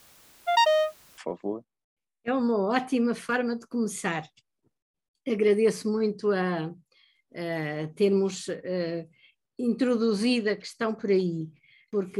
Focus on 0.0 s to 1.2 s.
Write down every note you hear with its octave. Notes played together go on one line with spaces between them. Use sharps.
F5
A#5
D#5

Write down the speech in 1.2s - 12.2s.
favor? É uma ótima forma de começar. Agradeço muito a, a termos uh, introduzido a questão por aí, porque